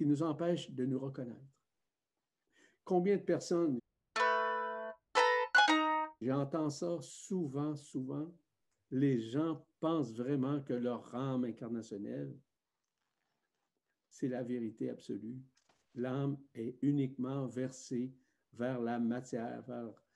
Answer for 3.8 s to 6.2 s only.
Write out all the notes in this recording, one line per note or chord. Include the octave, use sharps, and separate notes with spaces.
A3 B4
A4 B4 A5 A#5
G#5 C6 F#6
D#4 A#5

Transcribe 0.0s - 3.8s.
nous empêchent de nous reconnaître. Combien de personnes,